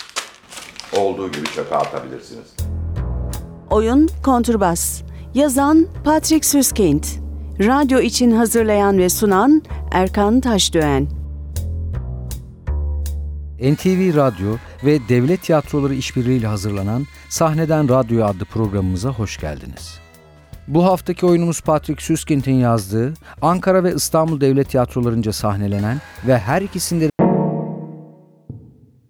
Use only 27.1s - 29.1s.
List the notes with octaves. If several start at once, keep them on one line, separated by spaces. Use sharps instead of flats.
D#3 E3 F#3 A3 A#3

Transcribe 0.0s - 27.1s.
olduğu gibi çöpe atabilirsiniz. Oyun Kontrbas. Yazan Patrick Süskind. Radyo için hazırlayan ve sunan Erkan Taşdöğen. NTV Radyo ve Devlet Tiyatroları işbirliğiyle hazırlanan Sahneden Radyo adlı programımıza hoş geldiniz. Bu haftaki oyunumuz Patrick Süskind'in yazdığı, Ankara ve İstanbul Devlet Tiyatrolarınca sahnelenen ve her ikisinde